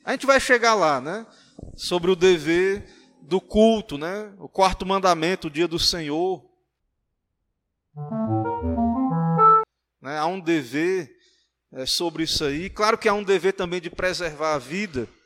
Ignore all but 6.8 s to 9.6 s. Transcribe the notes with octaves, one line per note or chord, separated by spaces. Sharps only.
D3
A3
A2
A#4
E2
A#3
C4
E3
A4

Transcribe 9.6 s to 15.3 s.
Né? Há um dever é, sobre isso aí. Claro que há um dever também de preservar a vida.